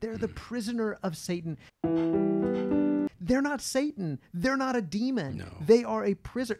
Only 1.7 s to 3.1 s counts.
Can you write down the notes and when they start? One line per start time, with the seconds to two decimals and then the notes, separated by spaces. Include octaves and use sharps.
1.84 E3
2.13 G3
2.42 B3
2.71 D4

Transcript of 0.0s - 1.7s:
They're Mm. the prisoner of Satan.